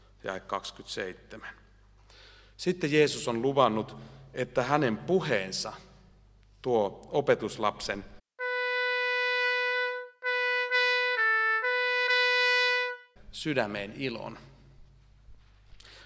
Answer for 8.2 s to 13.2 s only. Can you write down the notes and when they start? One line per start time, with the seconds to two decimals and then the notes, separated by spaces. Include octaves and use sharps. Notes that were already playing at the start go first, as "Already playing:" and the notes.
8.41 B4
10.25 B4
10.72 B4
11.17 A4
11.63 B4
12.09 B4